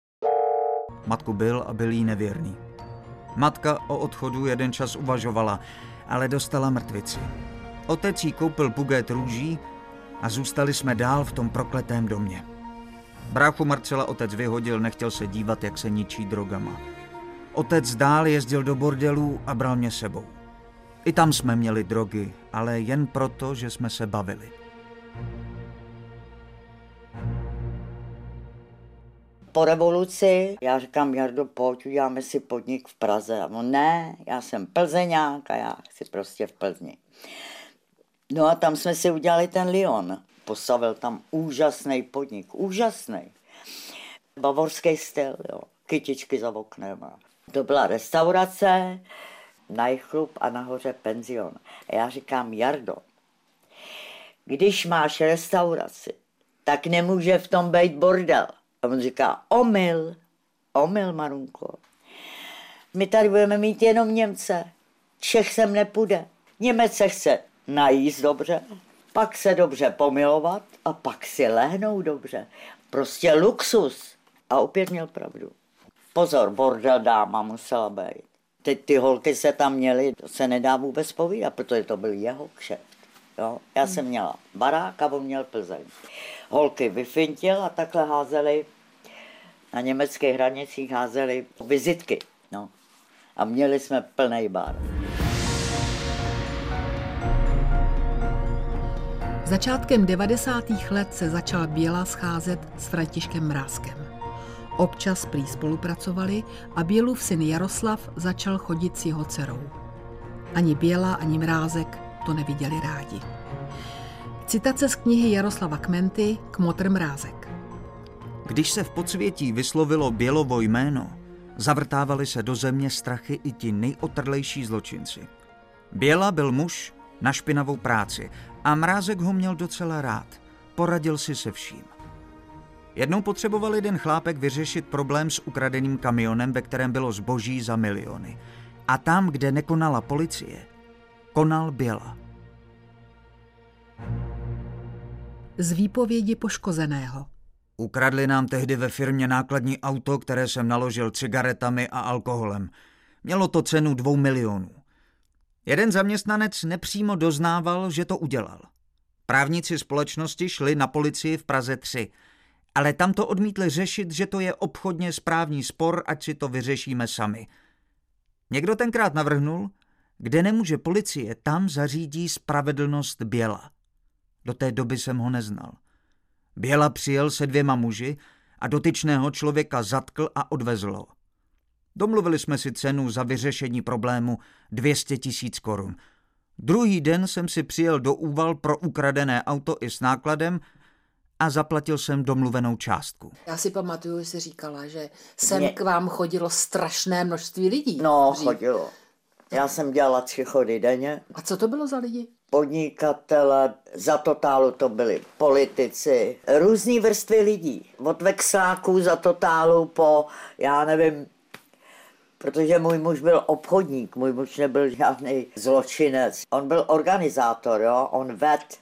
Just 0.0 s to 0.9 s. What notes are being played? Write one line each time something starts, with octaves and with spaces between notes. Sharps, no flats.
A4 A#4 D5 F5 F#5 G#5